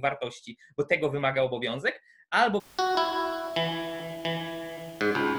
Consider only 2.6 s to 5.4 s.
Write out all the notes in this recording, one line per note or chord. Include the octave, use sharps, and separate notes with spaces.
F#4
E4
E3
E3
G#2
C#2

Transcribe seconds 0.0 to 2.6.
wartości, bo tego wymaga obowiązek, albo